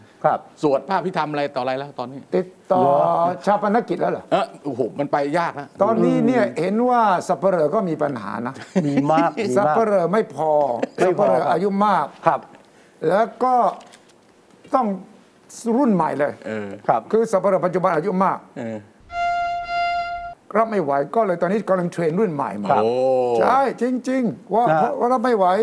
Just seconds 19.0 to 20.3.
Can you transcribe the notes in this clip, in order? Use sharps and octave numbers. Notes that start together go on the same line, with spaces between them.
F5
F5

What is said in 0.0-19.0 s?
ครับ สวดพระพิธรรมอะไรต่ออะไรแล้วตอนนี้ ติดต่อเหรอชาปนกิจแล้วเหรอเออโอ้โหมันไปยากนะตอนนี้เนี่ยเห็นว่าสับเปลือก็มีปัญหานะมีมากมีสับมาก เปลือไม่พอไม่สับพอเปลือครับอายุมาก ครับแล้วก็ต้องรุ่นใหม่เลยเออครับ คือสับเปลือปัจจุบันอายุมาก เออ